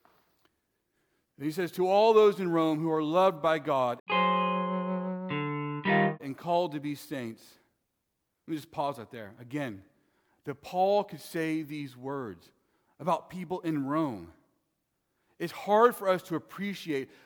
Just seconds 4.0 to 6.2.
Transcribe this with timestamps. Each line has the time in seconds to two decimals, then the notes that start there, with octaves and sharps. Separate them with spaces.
4.10 F#3 G#4 C5
5.30 D3
5.85 D#3 G3 D#4 F4